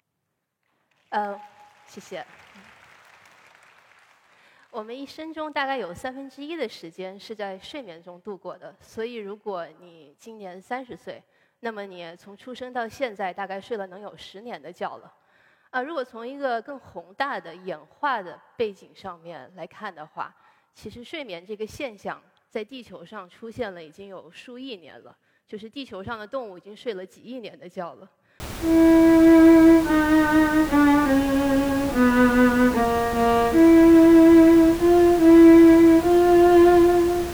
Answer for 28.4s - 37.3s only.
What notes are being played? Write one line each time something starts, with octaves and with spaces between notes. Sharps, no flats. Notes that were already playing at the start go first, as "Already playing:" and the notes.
E4
D#4
D4
C#4
B3
A#3
A#3
E4
F4
E4
F4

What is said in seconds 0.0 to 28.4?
呃，谢谢。我们一生中大概有三分之一的时间是在睡眠中度过的，所以如果你今年三十岁，那么你从出生到现在大概睡了能有十年的觉了。啊，如果从一个更宏大的演化的背景上面来看的话，其实睡眠这个现象在地球上出现了已经有数亿年了，就是地球上的动物已经睡了几亿年的觉了。